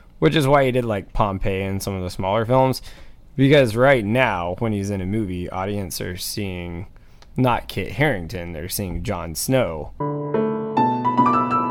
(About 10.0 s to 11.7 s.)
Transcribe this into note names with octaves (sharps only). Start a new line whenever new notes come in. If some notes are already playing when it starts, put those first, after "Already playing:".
Already playing: D3 B5
A3
B2 A5
B5
B2 B5
D6
E6
E6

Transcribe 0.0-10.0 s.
which is why he did like Pompeii and some of the smaller films. Because right now, when he's in a movie, audience are seeing not Kit Harington, they're seeing Jon Snow.